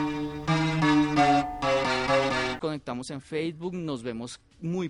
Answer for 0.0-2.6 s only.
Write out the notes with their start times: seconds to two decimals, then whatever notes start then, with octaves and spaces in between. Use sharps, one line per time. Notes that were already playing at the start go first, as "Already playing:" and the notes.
Already playing: D3
0.48 D#3
0.82 D3
1.16 C#3
1.62 C3
1.85 B2
2.08 C3
2.30 B2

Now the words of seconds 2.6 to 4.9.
conectamos en Facebook, nos vemos muy